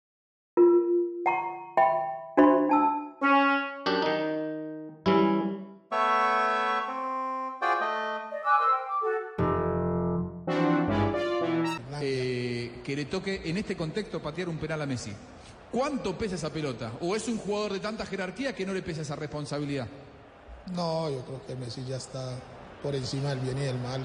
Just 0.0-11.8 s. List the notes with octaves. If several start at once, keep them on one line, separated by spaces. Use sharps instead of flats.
F4 A#4
F#5 A#5 C#6
E5 G5 B5 C#6
D4 F#4 C5 E5 B5 C#6
D4 A5 E6
C#4
F#2 D4 G4
D#3 D#4
E3 G3 C#4 E4
A3 B3 C#5 E5 C#6
C4
F4 F#4 G#4 C5 D5 G5
A3 D#5
D5 D#5
G#5 D6 E6 F#6
A#4 C5 C6 E6
G5
D6
F#4 A4
F1
E3 F3 C4 D4 F#4
G#1 G2 G#3 C#4 E4 D5
F4 D5
B2 E3 E4
A#5 E6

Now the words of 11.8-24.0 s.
eh, que le toque en este contexto patear un penal a Messi. ¿Cuánto pesa esa pelota? ¿O es un jugador de tanta jerarquía que no le pesa esa responsabilidad? No, yo creo que Messi ya está por encima del bien y del mal.